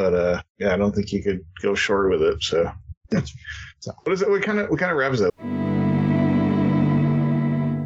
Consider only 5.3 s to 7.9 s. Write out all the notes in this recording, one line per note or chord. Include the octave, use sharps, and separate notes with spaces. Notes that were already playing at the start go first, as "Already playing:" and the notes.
G2 D3 G3 A#3 B3 E4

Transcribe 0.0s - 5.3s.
but uh, yeah, I don't think you could go short with it. So, So- what is it? What kind of what kind of rap is that?